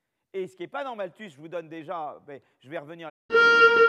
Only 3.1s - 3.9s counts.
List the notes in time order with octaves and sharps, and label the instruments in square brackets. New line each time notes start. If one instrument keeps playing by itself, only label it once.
[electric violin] A#4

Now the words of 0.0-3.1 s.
Et ce qui n'est pas dans Malthus, je vous donne déjà, ben, je vais revenir